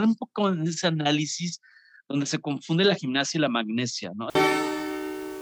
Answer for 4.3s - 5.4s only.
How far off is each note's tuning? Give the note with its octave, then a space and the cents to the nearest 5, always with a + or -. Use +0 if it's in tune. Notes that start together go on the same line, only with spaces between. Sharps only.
D#4 -25 F#4 +45 A4 +0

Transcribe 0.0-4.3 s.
un poco en ese análisis donde se confunde la gimnasia y la magnesia, ¿no?